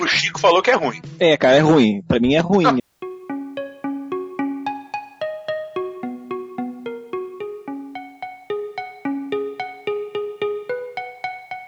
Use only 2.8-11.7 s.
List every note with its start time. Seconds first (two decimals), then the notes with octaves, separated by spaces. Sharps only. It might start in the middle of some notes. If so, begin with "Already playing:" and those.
3.02 F#4
3.30 C#4
3.57 C#5
3.84 C#4
4.12 F#4
4.39 C#4
4.66 G#5
4.94 G#5
5.21 D#5
5.48 D#5
5.76 F#4
6.03 B3
6.31 F#4
6.58 B3
6.86 A#4
7.13 F#4
7.40 G#4
7.68 C#4
7.95 F#5
8.22 F#5
8.50 G#4
8.78 F#5
9.05 C#4
9.32 G#4
9.60 F#5
9.87 G#4
10.15 G#4
10.42 G#4
10.69 B4
10.97 F#5
11.24 F#5
11.51 F#5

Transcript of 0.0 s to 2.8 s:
O Chico falou que é ruim. É, cara, é ruim. Pra mim é ruim.